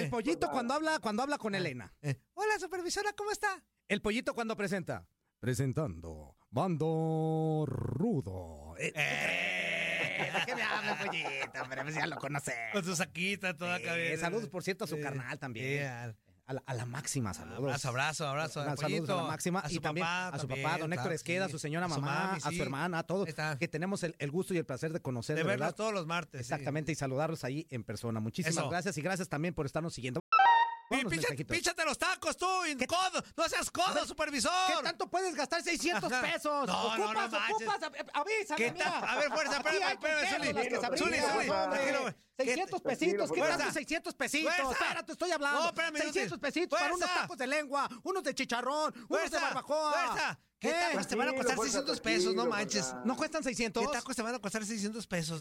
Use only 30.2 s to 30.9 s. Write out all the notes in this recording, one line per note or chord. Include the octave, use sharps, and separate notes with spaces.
E6
G5
A#5